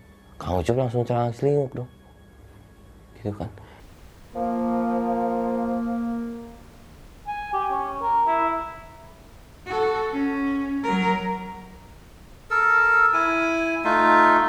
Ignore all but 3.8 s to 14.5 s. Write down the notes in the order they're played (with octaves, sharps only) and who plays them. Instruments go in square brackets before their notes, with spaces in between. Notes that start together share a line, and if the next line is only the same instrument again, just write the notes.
[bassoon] F3 [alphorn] A#3
[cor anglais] G#5
G4
C#4
A#4
E4
[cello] F#4 A4
C#4
F#3 A#4
[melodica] A4 A#4 E6
E4 G#5
A3 D#4 F4